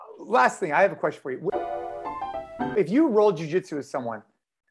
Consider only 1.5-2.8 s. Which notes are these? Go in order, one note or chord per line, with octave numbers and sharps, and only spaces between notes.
F4 G#4 B4 D5 F5 F#5
A5 C6
G5
E5
D2 C3 B3 F#5 A5 G6